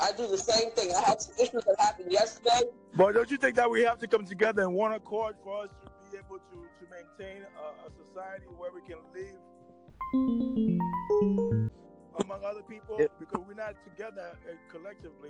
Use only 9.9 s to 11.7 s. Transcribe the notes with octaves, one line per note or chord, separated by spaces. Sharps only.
C6
C4
A#3
C4
A3
F3
A#5
B5
G#4
G3
A#4
A2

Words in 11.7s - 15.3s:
among other people? Yeah. Because we're not together uh, collectively.